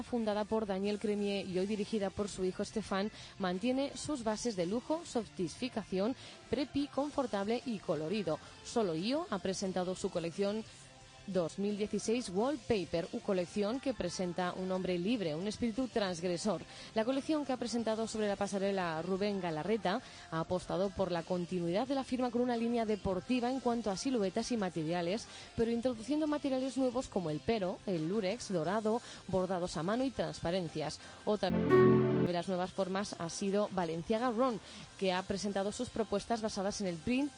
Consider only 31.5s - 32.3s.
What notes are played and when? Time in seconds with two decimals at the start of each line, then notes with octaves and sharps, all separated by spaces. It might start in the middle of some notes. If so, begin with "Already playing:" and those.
Already playing: F2 C3 F3 A3 D4
31.70 F#4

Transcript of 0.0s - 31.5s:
fundada por Daniel Cremier y hoy dirigida por su hijo Stefan mantiene sus bases de lujo, sofisticación, prepi, confortable y colorido. Solo IO ha presentado su colección 2016 Wallpaper, una colección que presenta un hombre libre, un espíritu transgresor. La colección que ha presentado sobre la pasarela Rubén Galarreta ha apostado por la continuidad de la firma con una línea deportiva en cuanto a siluetas y materiales, pero introduciendo materiales nuevos como el pero, el lurex, dorado, bordados a mano y transparencias. Otra